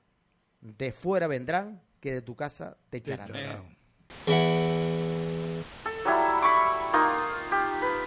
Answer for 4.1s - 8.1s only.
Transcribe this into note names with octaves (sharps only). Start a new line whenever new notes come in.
E2 E4 F#5
A4
F#3 G3 E4
B5 C#6 D6
A#3 D#4 F4
G4
B4